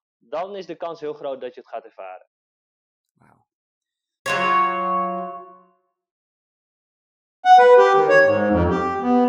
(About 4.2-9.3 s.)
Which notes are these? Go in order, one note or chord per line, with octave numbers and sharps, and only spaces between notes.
F#3 F4 C#5
F#5
B4
G4
D#3
C#5
G#2
F2
G4
B3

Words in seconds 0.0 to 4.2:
dan is de kans heel groot dat je het gaat ervaren. Wauw.